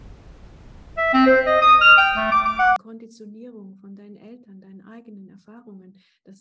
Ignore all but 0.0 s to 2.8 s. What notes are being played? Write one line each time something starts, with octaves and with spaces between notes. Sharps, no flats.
E5
C4
C5
D#5
D#6
F6
G5
A3
D6
D6
F#5